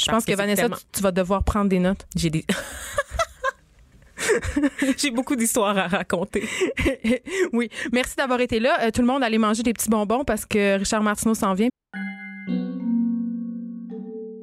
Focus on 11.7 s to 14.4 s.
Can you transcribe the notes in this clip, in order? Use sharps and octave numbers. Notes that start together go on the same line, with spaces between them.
G3 F#6 G#6 C7
F#3 B3 C4
A#3
G3 A4